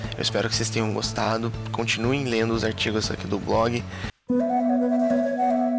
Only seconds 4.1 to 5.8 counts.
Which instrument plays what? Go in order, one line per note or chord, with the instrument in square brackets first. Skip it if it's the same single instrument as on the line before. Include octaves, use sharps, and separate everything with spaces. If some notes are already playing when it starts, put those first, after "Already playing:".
[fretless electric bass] B3 [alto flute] B4
[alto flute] E5
F#5
E5
C#5
B4
E5
E5
[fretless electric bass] B3 [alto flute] C#5
[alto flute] C#5
F#5
E5